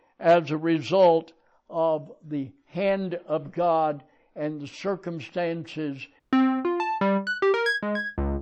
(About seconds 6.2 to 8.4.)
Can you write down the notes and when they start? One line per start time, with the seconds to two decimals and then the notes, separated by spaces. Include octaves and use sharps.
6.33 C4
6.65 F4
6.80 A5
7.01 G3
7.27 F#6
7.42 G4
7.54 A#4
7.66 G#6
7.83 G#3
7.95 G#6
8.18 C#2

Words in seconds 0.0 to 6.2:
as a result of the hand of God and the circumstances